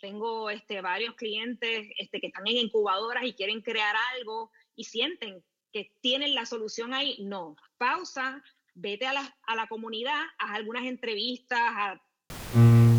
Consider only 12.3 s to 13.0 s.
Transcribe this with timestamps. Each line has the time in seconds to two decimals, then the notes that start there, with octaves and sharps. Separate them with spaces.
12.54 A#2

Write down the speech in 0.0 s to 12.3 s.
Tengo este, varios clientes este, que están en incubadoras y quieren crear algo y sienten que tienen la solución ahí. No, pausa, vete a la, a la comunidad, haz algunas entrevistas, a